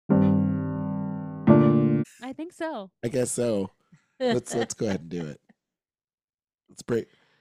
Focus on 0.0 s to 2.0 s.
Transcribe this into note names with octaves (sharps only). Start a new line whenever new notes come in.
G2 D#3 G3 C4
A#2 D3 A3 D4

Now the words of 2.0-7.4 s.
I think so. I guess so. Let's let's go ahead and do it. Let's break.